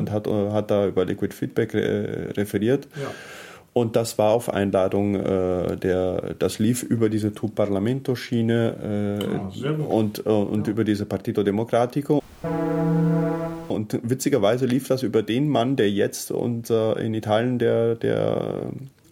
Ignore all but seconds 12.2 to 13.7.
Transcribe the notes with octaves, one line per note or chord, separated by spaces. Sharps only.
E3 D4 A#4 B4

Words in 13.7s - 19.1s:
Und witzigerweise lief das über den Mann, der jetzt und äh, in Italien der, der